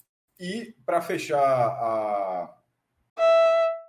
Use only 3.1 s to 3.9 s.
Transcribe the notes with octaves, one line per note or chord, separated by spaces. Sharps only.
E5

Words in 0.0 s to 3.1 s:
E para fechar a...